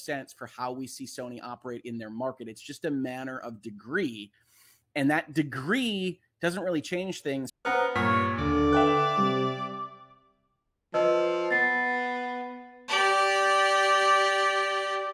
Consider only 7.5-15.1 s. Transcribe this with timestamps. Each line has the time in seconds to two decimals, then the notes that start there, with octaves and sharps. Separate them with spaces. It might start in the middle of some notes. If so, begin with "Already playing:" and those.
7.65 B3 C#4 B4 C5 F#5 A#5 F6
7.95 G2 A#2 G3 C#5 F6 B6
8.38 D#2 D3 D5
8.73 B4 E5 F5 G5 F#6
9.18 C3 G3
10.94 F3 B4 D#5 E6
11.51 B3 A6 C7
12.88 G4 D5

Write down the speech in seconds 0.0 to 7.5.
sense for how we see Sony operate in their market. It's just a matter of degree. And that degree doesn't really change things